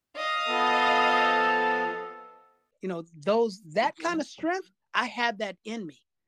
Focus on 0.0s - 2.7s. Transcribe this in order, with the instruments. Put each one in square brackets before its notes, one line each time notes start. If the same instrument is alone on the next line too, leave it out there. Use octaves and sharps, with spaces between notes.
[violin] D#5 F5
[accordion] F3 B3 [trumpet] A4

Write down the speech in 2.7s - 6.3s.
You know, those that kind of strength. I have that in me.